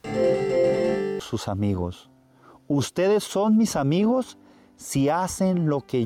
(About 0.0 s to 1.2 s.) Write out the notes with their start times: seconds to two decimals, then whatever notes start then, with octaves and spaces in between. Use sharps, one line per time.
0.04 A2 D3
0.14 C3 F3
0.24 D3 G3
0.34 D3 G3
0.49 C3 F3
0.64 D3 G3
0.74 F3 A3
0.84 D3 G3